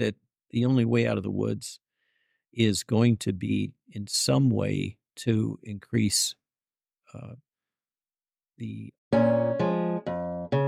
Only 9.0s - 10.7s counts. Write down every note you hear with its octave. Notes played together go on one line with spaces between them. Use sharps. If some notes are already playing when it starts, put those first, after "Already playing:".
A#2 C#4
F3 G#3
F2
C#3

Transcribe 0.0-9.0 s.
that the only way out of the woods is going to be in some way to increase uh, the